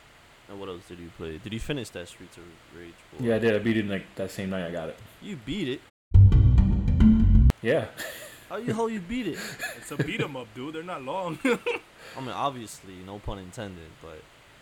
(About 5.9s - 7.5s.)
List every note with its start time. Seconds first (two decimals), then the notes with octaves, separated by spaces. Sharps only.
6.14 G2
6.32 B1
6.58 G3
6.72 G2
6.88 E2
7.00 A3
7.20 F#1
7.35 C2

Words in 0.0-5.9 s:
and what else did you play? Did you finish that Streets of Rage? 4? Yeah, I did. I beat it like that same night I got it. You beat it.